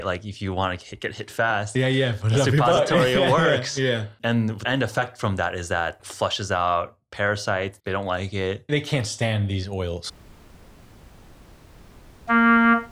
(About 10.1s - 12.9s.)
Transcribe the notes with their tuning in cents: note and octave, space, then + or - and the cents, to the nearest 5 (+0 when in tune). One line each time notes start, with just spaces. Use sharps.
A#3 -10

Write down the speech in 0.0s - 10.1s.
Like if you want to get hit fast, yeah, yeah. Put it up your butt. Suppository, Yeah, works. Yeah, and the end effect from that is that flushes out parasites. They don't like it. they can't stand these oils.